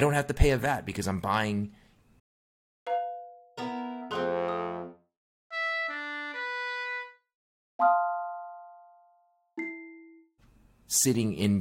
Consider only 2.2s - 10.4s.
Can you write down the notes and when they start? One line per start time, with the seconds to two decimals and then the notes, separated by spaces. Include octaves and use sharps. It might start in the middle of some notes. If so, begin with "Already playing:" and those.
2.87 B4 F5 A#5
3.57 B3 E4 A#4
4.11 F2 A3 B3 C4 G#4 C6 F#6
4.49 D#6
5.52 E5
5.88 D4
6.34 B4
7.79 F5 A5 C6 D#6 F6
9.58 E4 C7